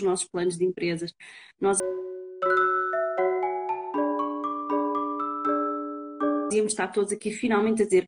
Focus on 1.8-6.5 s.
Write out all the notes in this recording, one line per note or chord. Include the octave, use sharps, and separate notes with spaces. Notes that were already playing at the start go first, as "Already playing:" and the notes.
Already playing: F#4 C#5
F#4 C#5 E6 F#6
E6
E5
F#4 C#5 F#5
G#5
A5
D4 G#4 D5 B5
C#6
D6
D4 G#4 D5 B5
D6
E6
D4 G#4 D5 E6
D4 G#4 D5 D6